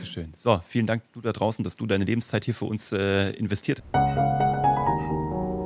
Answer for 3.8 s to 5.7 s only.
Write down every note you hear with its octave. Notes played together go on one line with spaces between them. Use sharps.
C#2 F#5
C#2 F5
G#3 F#5
F#5
C#3 G#5
B5
D#2 A#5
D#2
F#3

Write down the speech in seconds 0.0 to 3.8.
Dankeschön. So, vielen Dank du da draußen, dass du deine Lebenszeit hier für uns äh, investiert